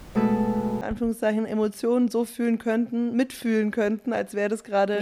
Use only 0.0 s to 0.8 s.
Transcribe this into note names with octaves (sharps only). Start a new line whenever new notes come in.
B2 G#3 A3 A4 B4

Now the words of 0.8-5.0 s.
Anführungszeichen, Emotionen so fühlen könnten, mitfühlen könnten, als wäre das gerade